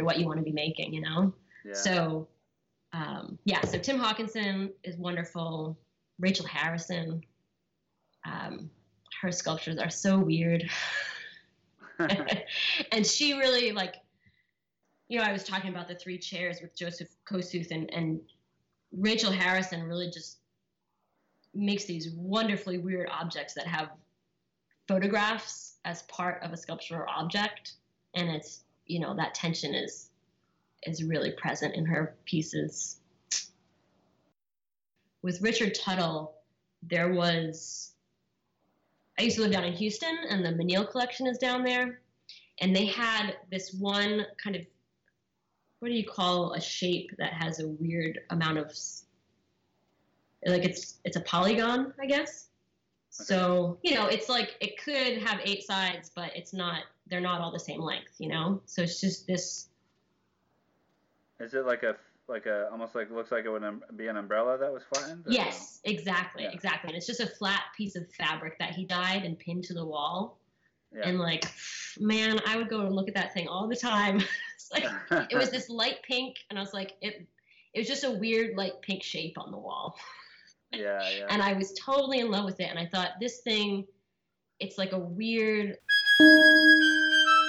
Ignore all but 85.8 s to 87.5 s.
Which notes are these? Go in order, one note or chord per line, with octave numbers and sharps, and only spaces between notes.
G#6
G#6
D#4
G6
G6
E6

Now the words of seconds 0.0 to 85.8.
to what you want to be making, you know? Yeah. So, um, yeah, so Tim Hawkinson is wonderful. Rachel Harrison, um, her sculptures are so weird. and she really, like, you know, I was talking about the three chairs with Joseph Kosuth, and, and Rachel Harrison really just makes these wonderfully weird objects that have photographs as part of a sculptural object and it's you know that tension is is really present in her pieces. With Richard Tuttle, there was I used to live down in Houston, and the Menil collection is down there, and they had this one kind of what do you call a shape that has a weird amount of like it's it's a polygon, I guess. So you know, it's like it could have eight sides, but it's not. They're not all the same length, you know. So it's just this. Is it like a like a almost like looks like it would um, be an umbrella that was flattened? Yes, exactly, Yeah. exactly. And it's just a flat piece of fabric that he dyed and pinned to the wall. Yeah. And like, man, I would go and look at that thing all the time. like it was this light pink, and I was like, it. It was just a weird light pink shape on the wall. yeah, yeah. and I was totally in love with it. And I thought this thing, it's like a weird,